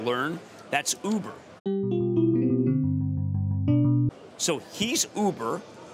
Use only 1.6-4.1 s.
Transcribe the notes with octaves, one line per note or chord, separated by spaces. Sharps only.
G3 G4
B2
F4
B2
B2 E4
B2 B3
C4
B2
D3 C4
G2
G2
G2
G2
G2
B2 D4
B2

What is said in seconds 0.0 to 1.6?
learn. That's Uber.